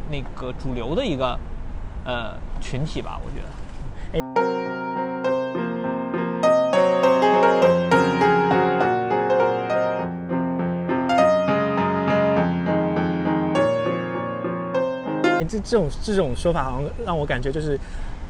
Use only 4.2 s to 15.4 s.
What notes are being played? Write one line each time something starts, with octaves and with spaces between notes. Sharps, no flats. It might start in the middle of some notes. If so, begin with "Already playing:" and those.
Already playing: C3
F#3 C4 A#4
C3
F#3 C4
C3 C5
F3 A#3
C3
F3 A#3
C3 D#5
F#3 C4 C#5
C3 C5
G#4
F#3 C4
A#4
F2 C5
C#3 F#3 C4 A#4
F2 G#4
C#3 F#3 C4 F#4
A#2 F#4
F#3 C4 G#4
C5
A#2 A#4
F#3 C4 D#5
F2
C3 F3 C4
F2
C3 F3 C4
F5
F#2 D#5
C#3 G#3
F#2
C#3 G#3
F2
D#3 G#3
F2
D#3 G#3
A#2 C#5
F3 C4
A#2
F3 C4
C3 C5
D#3 G#3 C4
F4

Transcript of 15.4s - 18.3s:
哎，这这种这种说法好像让我感觉就是，